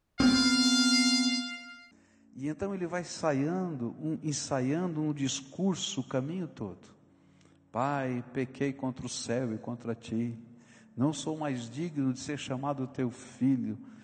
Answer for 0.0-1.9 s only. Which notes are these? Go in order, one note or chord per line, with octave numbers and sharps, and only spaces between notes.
B3 C4 F5